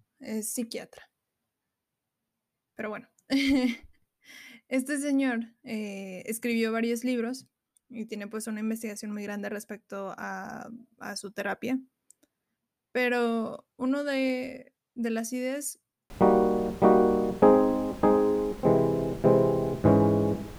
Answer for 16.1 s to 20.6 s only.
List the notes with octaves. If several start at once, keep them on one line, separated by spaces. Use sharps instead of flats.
G3 A#3 D#4 F#4
G3 A#3 D#4 F#4
G#3 C4 D#4 G#4
G#3 C4 D#4 G#4
C3 E3 G#3 C4
C3 E3 G#3 C4
G#2 E3 G#3 C#4